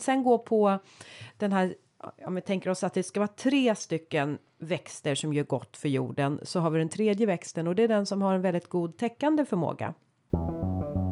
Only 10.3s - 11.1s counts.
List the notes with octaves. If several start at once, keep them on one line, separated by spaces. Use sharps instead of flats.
E2
E3
F#2
D3
F#2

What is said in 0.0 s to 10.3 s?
sen går på den här om vi tänker oss att det ska vara tre stycken växter som gör gott för jorden så har vi den tredje växten och det är den som har en väldigt god täckande förmåga.